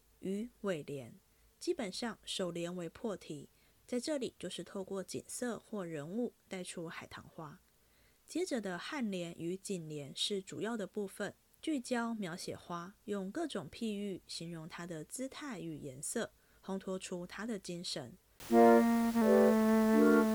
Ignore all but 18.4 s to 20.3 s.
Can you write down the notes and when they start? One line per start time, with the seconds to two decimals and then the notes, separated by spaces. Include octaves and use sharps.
18.50 A#3 F4 A#4 D5 F5
19.13 A#3
19.21 A3 G4 B4 D5
19.92 D4 F#4 A#4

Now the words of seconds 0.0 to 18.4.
与尾联。基本上首联为破题，在这里就是透过景色或人物带出海棠花。接着的颔联与颈联是主要的部分，聚焦描写花，用各种譬喻形容它的姿态与颜色，烘托出它的精神。